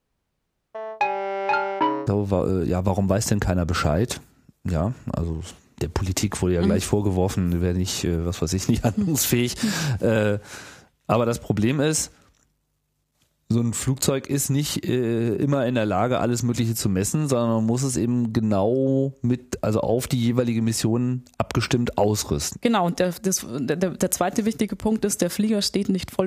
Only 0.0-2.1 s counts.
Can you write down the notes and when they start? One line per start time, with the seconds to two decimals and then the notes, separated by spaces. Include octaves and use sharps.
0.75 A3
1.01 G3 G#5
1.49 G#5 A5 F6
1.81 C#3 D#4 B5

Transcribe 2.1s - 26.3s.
Äh, ja, warum weiß denn keiner Bescheid? Ja, also der Politik wurde ja Mhm. gleich vorgeworfen, wäre nicht, äh, was weiß ich, nicht handlungsfähig. Äh, aber das Problem ist, so ein Flugzeug ist nicht äh, immer in der Lage, alles Mögliche zu messen, sondern man muss es eben genau mit, also auf die jeweilige Mission abgestimmt ausrüsten. Genau, und der, das, der, der zweite wichtige Punkt ist, der Flieger steht nicht voll